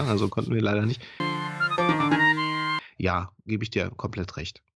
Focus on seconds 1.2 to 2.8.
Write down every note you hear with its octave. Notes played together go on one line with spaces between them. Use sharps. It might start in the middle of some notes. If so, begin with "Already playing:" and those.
Already playing: D3 F3 C6
F6
D#6
F3 D6
D#3
D3 D6
D#3 G#5
A#5
C6